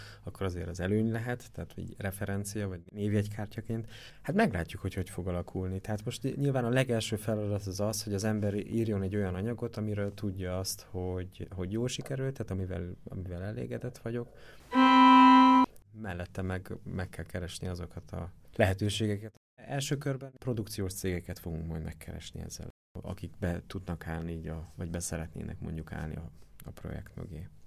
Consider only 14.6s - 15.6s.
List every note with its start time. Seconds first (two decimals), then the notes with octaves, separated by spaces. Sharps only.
14.74 C4 B5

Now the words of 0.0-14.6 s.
akkor azért az előny lehet, tehát egy referencia, vagy névjegykártyaként. Hát meglátjuk, hogy hogy fog alakulni. Tehát most nyilván a legelső feladat az az, hogy az ember írjon egy olyan anyagot, amiről tudja azt, hogy, hogy jól sikerült, tehát amivel, amivel elégedett vagyok,